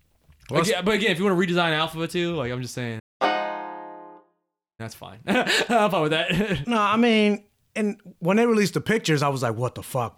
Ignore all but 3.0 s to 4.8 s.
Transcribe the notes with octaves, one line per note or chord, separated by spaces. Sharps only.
F3 G#3 D4 D#4 F#5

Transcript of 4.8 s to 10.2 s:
that's fine. I'm fine with that. No, I mean, and when they released the pictures, I was like, what the fuck?